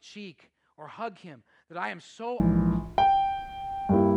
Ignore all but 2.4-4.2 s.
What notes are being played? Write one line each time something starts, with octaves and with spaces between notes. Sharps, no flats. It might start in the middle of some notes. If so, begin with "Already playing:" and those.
Already playing: A#1 G#2 E3
G5
G2 G3 A#3 E4